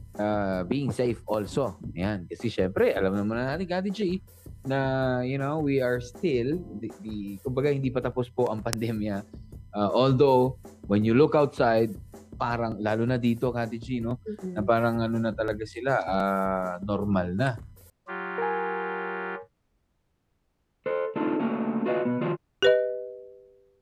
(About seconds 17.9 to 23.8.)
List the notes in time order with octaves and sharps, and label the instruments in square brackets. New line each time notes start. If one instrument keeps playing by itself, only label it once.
[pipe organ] F#3 F4 G4
[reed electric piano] A#4 G#5
[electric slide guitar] A4 C5
C4 D4 D#4 F4 A4
F#3 A3 A#3 C#4 D4
F4 F#4 B4 D5 D#5 F5
B2 B3
D#3 F3 F4 F#4 D5
[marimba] G4 B4 D#5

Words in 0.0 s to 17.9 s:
Uh, being safe also. Yan. Kasi syempre, alam naman na natin, Kati G, na, you know, we are still, the, the, kumbaga hindi pa tapos po ang pandemya. Uh, although, when you look outside, parang, lalo na dito, Kati G, no? Na parang ano na talaga sila, ah, normal na.